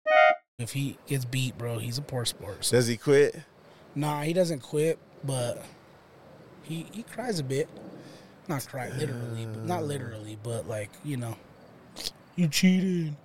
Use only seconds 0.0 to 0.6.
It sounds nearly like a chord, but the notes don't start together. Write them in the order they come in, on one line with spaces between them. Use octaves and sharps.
D#5 F#5 F5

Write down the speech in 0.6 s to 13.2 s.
If he gets beat, bro, he's a poor sport. So, Does he quit? nah, he doesn't quit, but he he cries a bit. Not cry literally, but not literally, but like you know, you cheated.